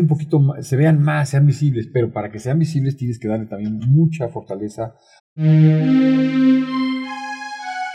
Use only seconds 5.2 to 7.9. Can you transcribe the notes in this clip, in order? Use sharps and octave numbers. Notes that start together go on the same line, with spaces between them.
D#3
C4
C6
G#5
F#5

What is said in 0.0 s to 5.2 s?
un poquito más, se vean más, sean visibles, pero para que sean visibles tienes que darle también mucha fortaleza